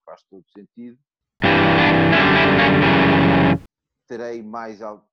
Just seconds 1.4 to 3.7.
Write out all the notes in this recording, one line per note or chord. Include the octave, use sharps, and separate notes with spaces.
G2 E3 G3
B3 D4
F#2 D3 G3 C#4 E4
C#4 E4
A#3 C#4
F#2 C#3 E3 G3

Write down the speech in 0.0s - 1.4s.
que faz todo sentido.